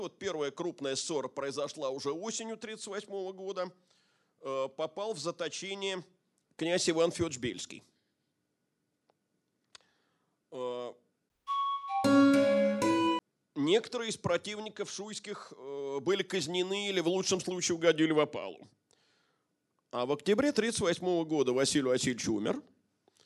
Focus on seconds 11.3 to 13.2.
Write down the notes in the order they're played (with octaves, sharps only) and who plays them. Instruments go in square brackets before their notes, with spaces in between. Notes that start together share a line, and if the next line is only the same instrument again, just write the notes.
[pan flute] C#6
G5
[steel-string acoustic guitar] C#4 [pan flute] C#6
[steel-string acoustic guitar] G#3 [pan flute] C#5
[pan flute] E4 [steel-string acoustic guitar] B4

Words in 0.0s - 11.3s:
Вот первая крупная ссора произошла уже осенью 1938 года– Э, попал в заточение князь Иван Федорович Бельский. Э,